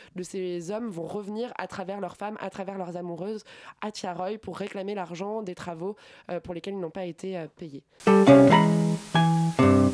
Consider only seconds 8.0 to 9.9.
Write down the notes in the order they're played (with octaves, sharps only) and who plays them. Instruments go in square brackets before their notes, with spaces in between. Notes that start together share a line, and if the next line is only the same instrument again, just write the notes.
[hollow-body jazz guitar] G3 A4
C2 C3 C#4 F5
E3 G#3 F5 A#5 B5
E3 G#5
G2 C3